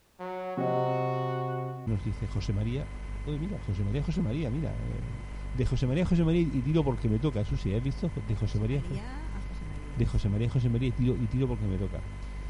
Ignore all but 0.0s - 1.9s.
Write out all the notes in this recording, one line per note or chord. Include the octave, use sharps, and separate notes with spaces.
F#3
C3 F#4 D#5